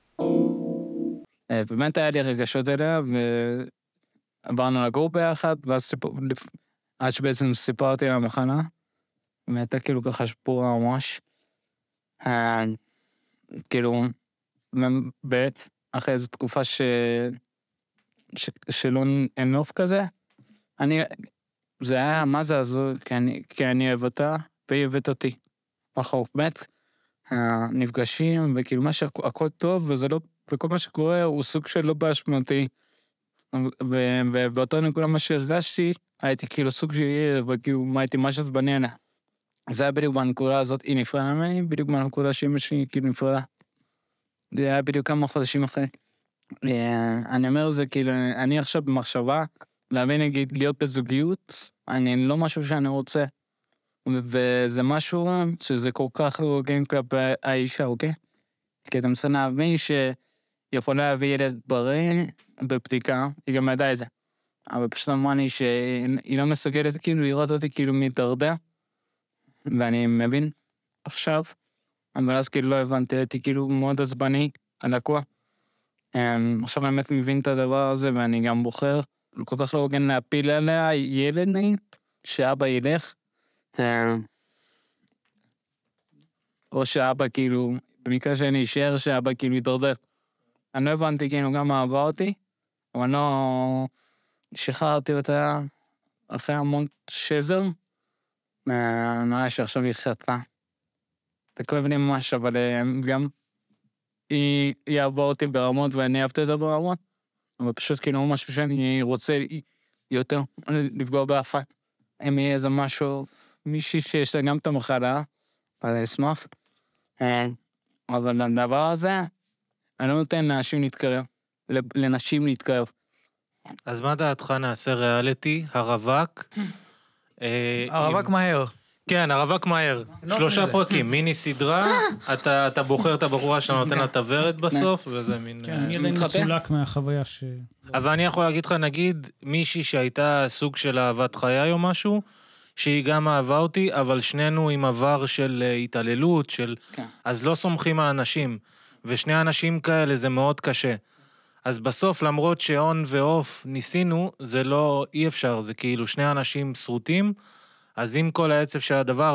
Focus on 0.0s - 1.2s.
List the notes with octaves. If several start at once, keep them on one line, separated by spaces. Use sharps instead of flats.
E3 F3 A#3 C4 D4 E4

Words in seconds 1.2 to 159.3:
אה, באמת היה לי רגשות אליה, ועברנו לגור ביחד, ואז סיפור, עד שבעצם סיפרתי לה המחנה, והייתה כאילו ככה שפורה ממש. כאילו, אחרי איזו תקופה ש... ש... שלא אין נוף כזה, אני, זה היה, מה זה הזוי, כי כי אני אוהב אותה, והיא אוהבת אותי. אנחנו באמת אה, נפגשים, וכאילו מה שהכל טוב, וזה לא, וכל מה שקורה הוא סוג של לא באשמתי. ובאותה נקודה מה שהרגשתי, הייתי כאילו סוג של ילד, וכאילו מה הייתי ממש עליה. זה היה בדיוק בנקודה הזאת, היא נפרדה ממני, בדיוק בנקודה שאמא שלי כאילו נפרדה. זה היה בדיוק כמה חודשים אחרי. אה, אני אומר זה כאילו, אני עכשיו במחשבה, להבין נגיד להיות בזוגיות, אני לא משהו שאני רוצה. וזה משהו שזה כל כך לא הוגן כלפי האישה, אוקיי? כי אתה מנסה להבין שיכולה להביא ילד בריא בבדיקה, היא גם ידעה את זה. אבל פשוט אמרה לי שהיא לא מסוגלת כאילו לראות אותי כאילו מתדרדר, ואני מבין עכשיו, אבל אז כאילו לא הבנתי, הייתי כאילו מאוד עצבני, הלקוח. אמ, עכשיו אני באמת מבין את הדבר הזה, ואני גם בוחר כל כך לא הוגן להפיל עליה ילד נגיד, שאבא ילך. אמ, או שאבא כאילו, במקרה שאני אשאר שאבא כאילו יתדרדר. אני לא הבנתי כאילו גם מה עבר אותי, אבל לא שחררתי אותה אחרי המון שבר. אה, נראה שעכשיו היא חטאה. זה כואב לי ממש, אבל אה, גם היא, היא אהבה אותי ברמות ואני אהבתי אותה ברמות, אבל פשוט כאילו משהו שאני רוצה יותר לפגוע באף אחד. אם יהיה איזה משהו, מישהי שיש לה גם את המחלה, אז אני אשמח. אה, אבל הדבר הזה, אני לא נותן לאנשים להתקרב, לנשים להתקרב. אז מה דעתך נעשה ריאליטי, הרווק? אה, הרווק מהר. כן, הרווק מהר. נוח שלושה. פרקים, מיני סדרה, אתה אתה בוחר את הבחורה שאתה נותן לה את הוורד בסוף, וזה מין... כן, אה, אני עדיין מתחבא. מצולק מהחוויה ש... אבל אני יכול להגיד לך, נגיד, מישהי שהייתה סוג של אהבת חיי או משהו, שהיא גם אהבה אותי, אבל שנינו עם עבר של אה, התעללות, של... כן. אז לא סומכים על אנשים. ושני אנשים כאלה זה מאוד קשה. אז בסוף, למרות שאון ועוף ניסינו, זה לא, אי אפשר, זה כאילו שני אנשים שרוטים, אז עם כל העצב של הדבר